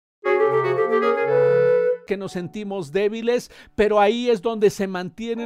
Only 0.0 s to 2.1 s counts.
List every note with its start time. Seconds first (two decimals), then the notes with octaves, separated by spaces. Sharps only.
0.25 C#4 F#4 G#4
0.37 G4 A4
0.44 C3
0.51 G4 A4
0.64 F3 F#4 G#4
0.76 G4 A4
0.83 A#3
0.89 G4 A4
1.02 C#4 G#4 A#4
1.14 G#4 A#4
1.21 C#3
1.27 A4 B4
1.40 F3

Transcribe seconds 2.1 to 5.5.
que nos sentimos débiles, pero ahí es donde se mantiene